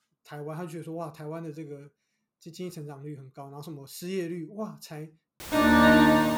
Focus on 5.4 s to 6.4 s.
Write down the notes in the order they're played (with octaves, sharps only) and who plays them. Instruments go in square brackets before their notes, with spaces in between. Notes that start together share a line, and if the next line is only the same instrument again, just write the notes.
[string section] D#2 A#2 [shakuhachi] D4 [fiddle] D#4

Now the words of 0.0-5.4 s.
台湾他觉得说哇，台湾的这个经济成长率很高，然后什么失业率哇才